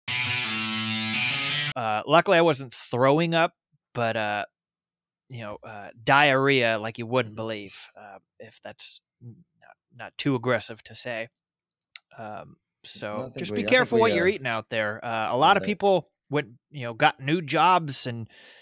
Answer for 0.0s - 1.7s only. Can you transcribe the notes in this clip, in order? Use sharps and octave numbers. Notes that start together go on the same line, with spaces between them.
B2
B2
A2
B2
C#3
D3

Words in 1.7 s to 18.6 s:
Uh, luckily, I wasn't throwing up, but uh, you know, uh, diarrhea like you wouldn't believe. Uh, if that's not, too aggressive to say. Um, so just we- be careful we, what you're uh, eating out there. Uh, a lot of people went, you know, got new jobs and